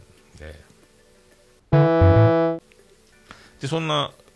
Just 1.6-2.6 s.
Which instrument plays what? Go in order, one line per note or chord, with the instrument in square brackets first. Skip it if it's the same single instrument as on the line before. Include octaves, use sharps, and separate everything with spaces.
[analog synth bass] D3 [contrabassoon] E3
[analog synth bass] F#2
A2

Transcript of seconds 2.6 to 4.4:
でそんな